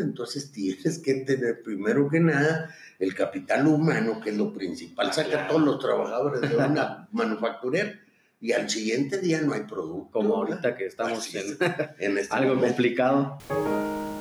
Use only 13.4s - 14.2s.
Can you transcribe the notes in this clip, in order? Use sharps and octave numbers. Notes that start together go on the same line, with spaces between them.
D#3 G#4 C#5
G#3 A#4 D#5